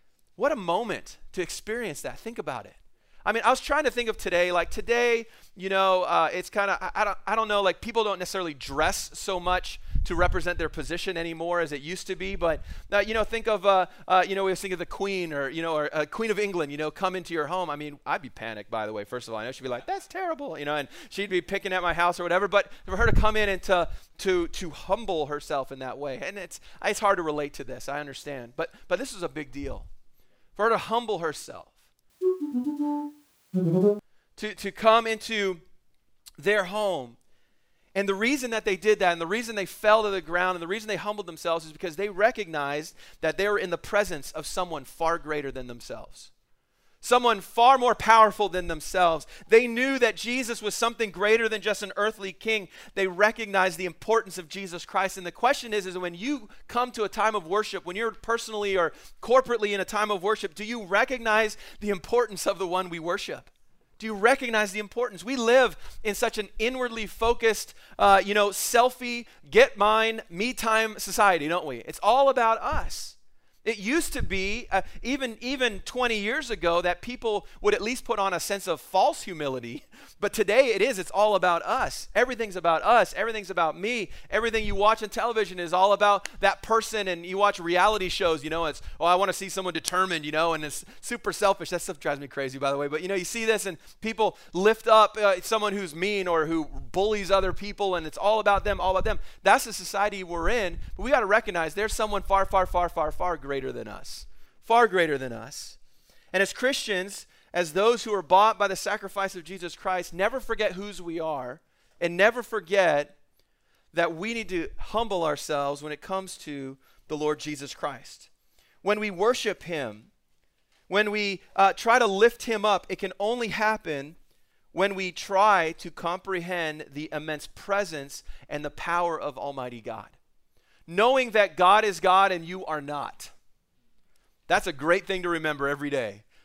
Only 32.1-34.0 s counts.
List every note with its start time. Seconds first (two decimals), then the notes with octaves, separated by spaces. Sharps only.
32.21 F#4
32.40 D4
32.53 B3
32.65 D4
32.78 D4
33.53 F#3
33.64 E3
33.72 F#3
33.82 G#3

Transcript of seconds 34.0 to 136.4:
to, to come into their home. And the reason that they did that, and the reason they fell to the ground, and the reason they humbled themselves is because they recognized that they were in the presence of someone far greater than themselves. Someone far more powerful than themselves. They knew that Jesus was something greater than just an earthly king. They recognized the importance of Jesus Christ. And the question is, is when you come to a time of worship, when you're personally or corporately in a time of worship, do you recognize the importance of the one we worship? Do you recognize the importance? We live in such an inwardly focused, uh, you know, selfie, get mine, me time society, don't we? It's all about us. It used to be, uh, even, even 20 years ago, that people would at least put on a sense of false humility. But today it is, it's all about us. Everything's about us. Everything's about me. Everything you watch on television is all about that person. And you watch reality shows, you know, it's, oh, I want to see someone determined, you know, and it's super selfish. That stuff drives me crazy, by the way. But, you know, you see this and people lift up uh, someone who's mean or who bullies other people, and it's all about them, all about them. That's the society we're in. But we got to recognize there's someone far, far, far, far, far greater greater than us, far greater than us. And as Christians, as those who are bought by the sacrifice of Jesus Christ, never forget whose we are and never forget that we need to humble ourselves when it comes to the Lord Jesus Christ. When we worship Him, when we uh, try to lift Him up, it can only happen when we try to comprehend the immense presence and the power of Almighty God. Knowing that God is God and you are not. That's a great thing to remember every day.